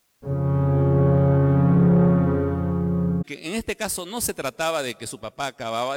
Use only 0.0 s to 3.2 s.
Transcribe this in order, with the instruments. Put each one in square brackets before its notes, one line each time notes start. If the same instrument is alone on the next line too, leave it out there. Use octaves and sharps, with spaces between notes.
[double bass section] F2 C#3 F3